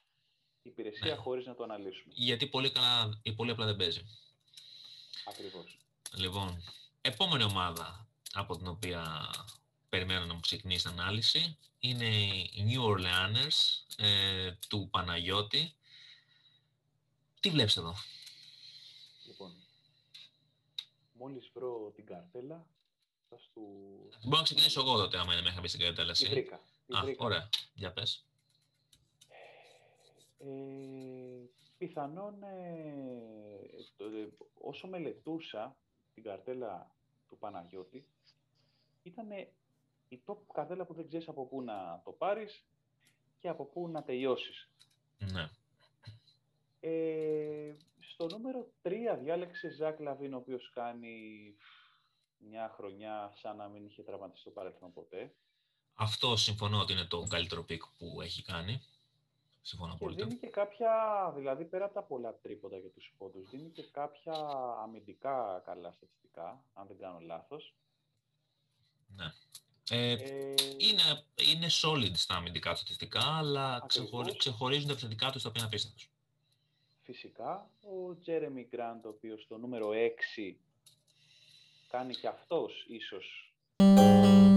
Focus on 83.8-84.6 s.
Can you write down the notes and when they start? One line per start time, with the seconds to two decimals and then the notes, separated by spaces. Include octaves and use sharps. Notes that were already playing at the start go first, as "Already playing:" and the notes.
Already playing: G3
83.97 G#2 G5
84.23 G3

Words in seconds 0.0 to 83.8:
υπηρεσία ναι. χωρίς να το αναλύσουμε. Γιατί πολύ, καλά, ή πολύ απλά δεν παίζει. Ακριβώς. Λοιπόν, επόμενη ομάδα από την οποία περιμένω να μου ξεκινήσει την ανάλυση είναι οι New Orleans ε, του Παναγιώτη. Τι βλέπεις εδώ; Λοιπόν, μόλις βρω την καρτέλα, θα σου... Μπορώ να ξεκινήσω εγώ τότε, άμα είναι μέχρι στην καρτέλα. Τη βρήκα. Α, ωραία. Για πες. Ε, πιθανόν ε, όσο μελετούσα την καρτέλα του Παναγιώτη, ήταν η top καρτέλα που δεν ξέρεις από πού να το πάρεις και από πού να τελειώσεις. Ναι. Ε, στο νούμερο 3 διάλεξε Ζακ Λαβίν, ο οποίος κάνει μια χρονιά σαν να μην είχε τραυματιστεί το παρελθόν ποτέ. Αυτό συμφωνώ ότι είναι το καλύτερο pick που έχει κάνει. Συμφωνώ και δίνει και κάποια, δηλαδή πέρα από τα πολλά τρίποτα για τους πόντους, δίνει και κάποια αμυντικά καλά στατιστικά, αν δεν κάνω λάθος. Ναι. Ε, ε, είναι, είναι solid στα αμυντικά στατιστικά, αλλά ξεχωρι, ξεχωρίζουν τα επιθετικά τους τα οποία είναι απίστευτος. Φυσικά, ο Τζέρεμι Γκραντ, ο οποίος στο νούμερο 6 κάνει και αυτός ίσως